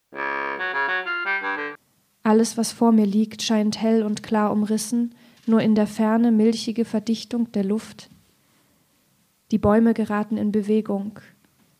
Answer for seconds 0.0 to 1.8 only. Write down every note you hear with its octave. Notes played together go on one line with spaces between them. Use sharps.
C#2
F#3
C#3
F#3
F4
G3
G2
D3